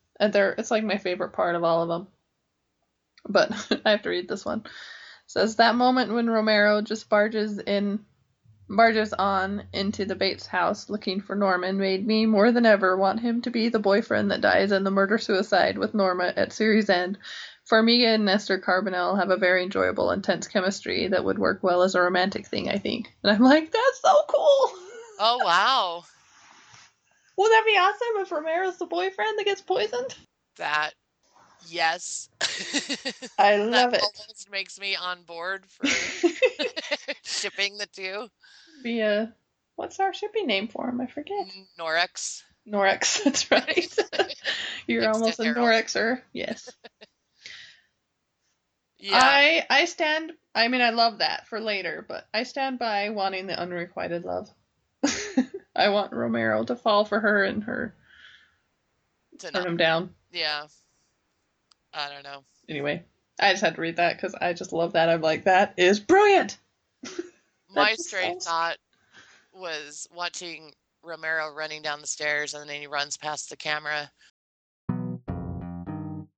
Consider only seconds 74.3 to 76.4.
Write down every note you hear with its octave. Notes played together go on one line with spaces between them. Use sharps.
B2 E3 F#3 B3
F#1 B1 F2
F2
G2 D#3